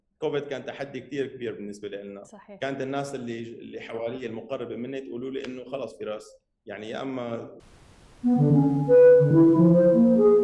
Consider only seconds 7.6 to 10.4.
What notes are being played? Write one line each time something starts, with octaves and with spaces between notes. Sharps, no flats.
B3
D3
C#4
B4
D3
E4
F3
C5
A#3
G#4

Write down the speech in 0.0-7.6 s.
كوفيد كان تحدي كثير كبير بالنسبة لنا. صحيح. كانت الناس اللي اللي حوالي المقربة مني تقولوا لي إنه خلص فراس يعني يا أما